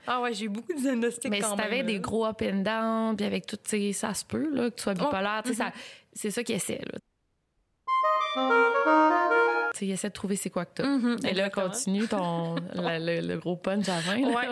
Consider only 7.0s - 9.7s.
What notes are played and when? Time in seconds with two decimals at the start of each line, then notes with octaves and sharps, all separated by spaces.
7.88 C6
8.04 D#5
8.20 D6
8.36 C4
8.49 A#4
8.74 C#5
8.86 D#4
9.10 F4
9.30 A#4
9.47 G#5